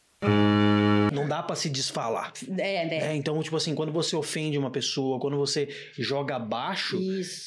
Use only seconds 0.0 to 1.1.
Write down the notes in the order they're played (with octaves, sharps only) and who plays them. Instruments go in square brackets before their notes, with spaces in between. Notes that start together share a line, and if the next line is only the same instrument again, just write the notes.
[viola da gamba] G#2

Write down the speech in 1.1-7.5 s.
Não dá pra se desfalar. É, né? É, então, tipo assim, quando você ofende uma pessoa, quando você joga abaixo, Isso.